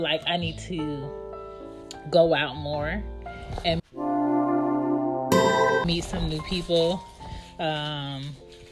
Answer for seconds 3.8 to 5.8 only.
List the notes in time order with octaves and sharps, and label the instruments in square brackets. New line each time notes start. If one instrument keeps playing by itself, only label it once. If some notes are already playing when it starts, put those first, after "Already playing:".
[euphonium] C3 [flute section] D4 F4
[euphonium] C3 [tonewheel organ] A4 B5 [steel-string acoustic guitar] C5 [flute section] G6